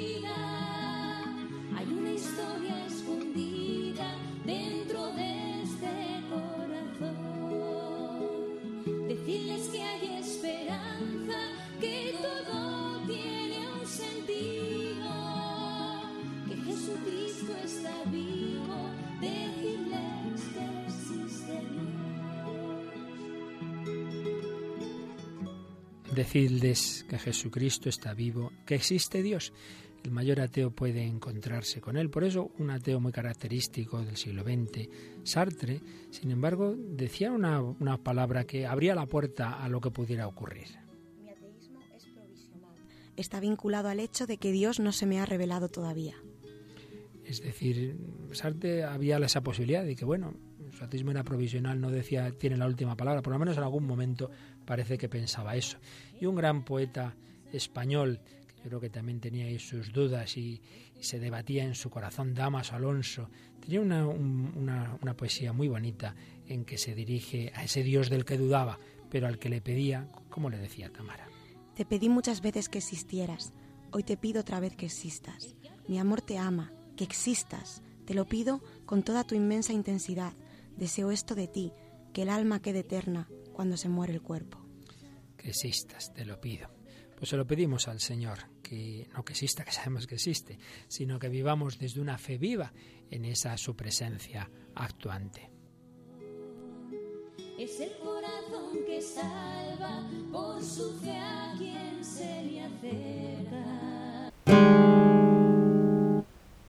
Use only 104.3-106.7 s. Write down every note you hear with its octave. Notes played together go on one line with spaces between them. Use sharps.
D#3 G3 G#3